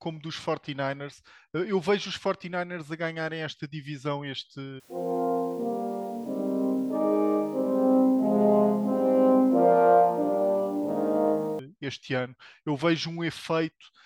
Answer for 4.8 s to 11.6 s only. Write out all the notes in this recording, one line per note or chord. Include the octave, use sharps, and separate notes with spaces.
F3 C4 F4 A#4
D3 G3 A#3
G#2 D#3 G3 C4
D#3 G#3 D#4 G#4 D5
G#2 G3 C4
C3 F3 G#3
G#2 G3 C4
F3 A#3 F4 A#4 D5
A#2 G3 D4
G#2 D#3 A#3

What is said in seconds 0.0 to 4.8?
como dos 49ers. Eu vejo os 49ers a ganharem esta divisão este,